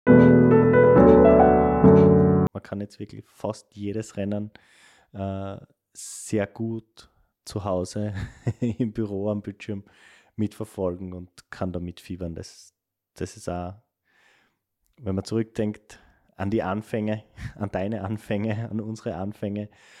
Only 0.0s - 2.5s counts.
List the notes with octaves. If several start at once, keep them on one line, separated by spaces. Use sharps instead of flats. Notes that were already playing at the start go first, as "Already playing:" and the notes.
E1 E2 B2 A3 B4
A4
A4
B4
B4
D2 D3 F#3 B3 A4
A4
B4
E5
D5
F#5
F#2 D3 A3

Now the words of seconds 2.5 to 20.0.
Man kann jetzt wirklich fast jedes Rennen äh, sehr gut zu Hause im Büro am Bildschirm mitverfolgen und kann da mitfiebern. Das, das ist auch, wenn man zurückdenkt an die Anfänge, an deine Anfänge, an unsere Anfänge